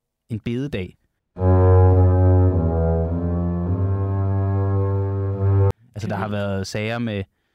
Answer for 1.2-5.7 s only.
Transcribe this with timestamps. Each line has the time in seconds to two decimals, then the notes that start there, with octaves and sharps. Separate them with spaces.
1.39 F#2
1.96 F#2
2.52 E2
3.10 F2
3.66 G2
5.37 G2